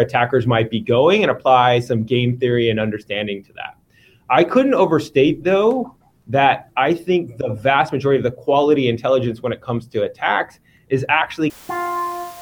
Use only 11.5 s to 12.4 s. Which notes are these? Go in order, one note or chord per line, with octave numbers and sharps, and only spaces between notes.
F4